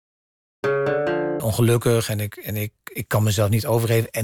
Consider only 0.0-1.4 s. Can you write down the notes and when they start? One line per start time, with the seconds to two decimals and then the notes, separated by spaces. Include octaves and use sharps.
0.64 C#3
0.86 D3
1.07 F3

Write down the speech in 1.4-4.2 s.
ongelukkig en ik, en ik, ik kan mezelf niet overgeven. En